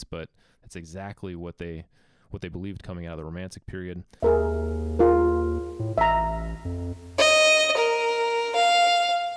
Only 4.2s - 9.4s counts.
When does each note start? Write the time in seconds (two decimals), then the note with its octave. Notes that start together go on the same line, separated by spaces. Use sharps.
4.23 D#2 G#4 A#4 E5
4.99 F4 G#4 A#4
5.79 A2
5.98 A1 E5 A#5
6.65 F2
7.18 D#5
7.77 A#4
8.56 F5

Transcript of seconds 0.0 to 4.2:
But that's exactly what they what they believed coming out of the Romantic period.